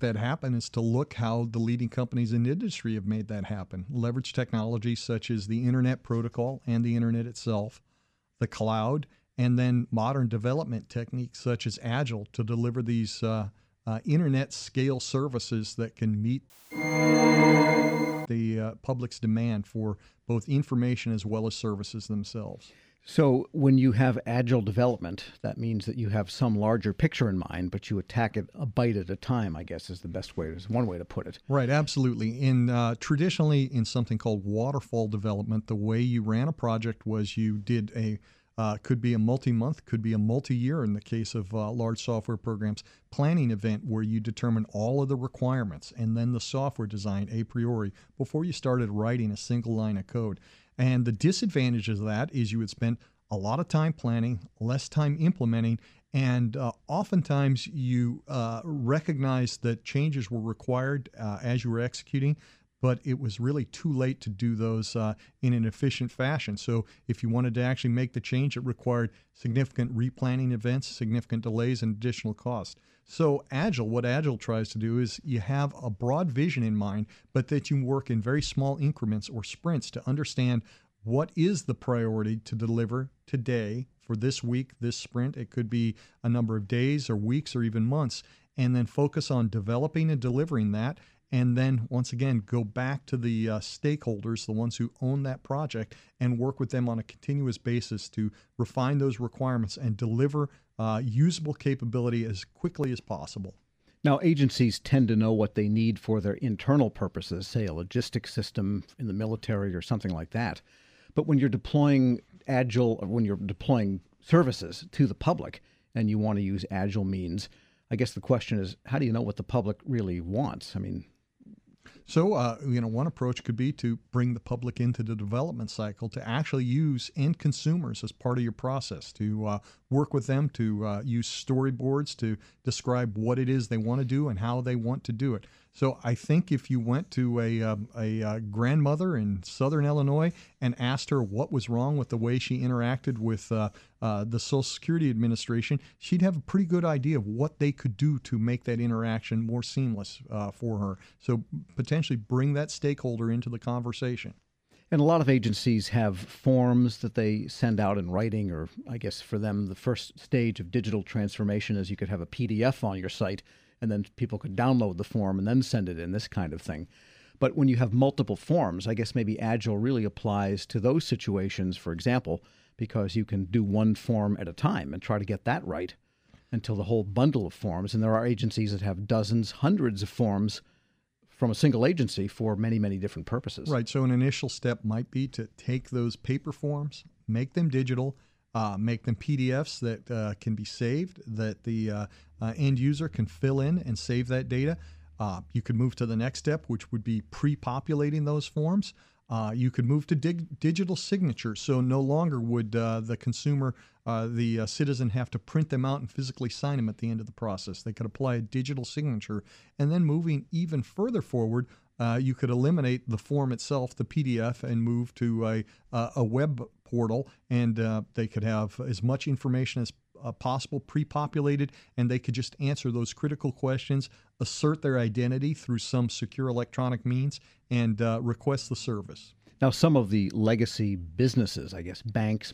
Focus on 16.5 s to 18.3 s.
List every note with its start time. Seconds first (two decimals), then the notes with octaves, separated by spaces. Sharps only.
16.73 D#3 A#3 B4 C7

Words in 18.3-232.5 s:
the uh, public's demand for both information as well as services themselves. So, when you have agile development, that means that you have some larger picture in mind, but you attack it a bite at a time. I guess is the best way. Is one way to put it. Right. Absolutely. In uh, traditionally in something called waterfall development, the way you ran a project was you did a uh, could be a multi-month, could be a multi-year in the case of uh, large software programs. Planning event where you determine all of the requirements and then the software design a priori before you started writing a single line of code. And the disadvantage of that is you would spend a lot of time planning, less time implementing, and uh, oftentimes you uh, recognize that changes were required uh, as you were executing, but it was really too late to do those uh, in an efficient fashion. So, if you wanted to actually make the change, it required significant replanning events, significant delays, and additional cost. So, Agile, what Agile tries to do is you have a broad vision in mind, but that you work in very small increments or sprints to understand what is the priority to deliver today for this week, this sprint. It could be a number of days or weeks or even months, and then focus on developing and delivering that and then once again go back to the uh, stakeholders, the ones who own that project, and work with them on a continuous basis to refine those requirements and deliver uh, usable capability as quickly as possible. Now, agencies tend to know what they need for their internal purposes, say a logistics system in the military or something like that. But when you're deploying agile, or when you're deploying services to the public and you want to use agile means, I guess the question is, how do you know what the public really wants? I mean, so, uh, you know, one approach could be to bring the public into the development cycle to actually use end consumers as part of your process, to uh, work with them, to uh, use storyboards to describe what it is they want to do and how they want to do it. So I think if you went to a, um, a, uh, grandmother in Southern Illinois and asked her what was wrong with the way she interacted with uh, uh, the Social Security Administration, she'd have a pretty good idea of what they could do to make that interaction more seamless uh, for her. So potentially bring that stakeholder into the conversation. And a lot of agencies have forms that they send out in writing, or I guess for them, the first stage of digital transformation is you could have a PDF on your site and then people could download the form and then send it in, this kind of thing. But when you have multiple forms, I guess maybe Agile really applies to those situations, for example, because you can do one form at a time and try to get that right until the whole bundle of forms. And there are agencies that have dozens, hundreds of forms from a single agency for many, many different purposes. Right. So, an initial step might be to take those paper forms, make them digital, uh, make them PDFs that uh, can be saved, that the uh, uh, end user can fill in and save that data. Uh, you could move to the next step, which would be pre populating those forms. Uh, you could move to dig- digital signature, so no longer would the consumer, the citizen, have to print them out and physically sign them at the end of the process. They could apply a digital signature, and then moving even further forward, you could eliminate the form itself, the PDF, and move to a a web portal, and uh, they could have as much information as uh, possible pre-populated and they could just answer those critical questions assert their identity through some secure electronic means and uh, request the service. Now some of the legacy businesses i guess banks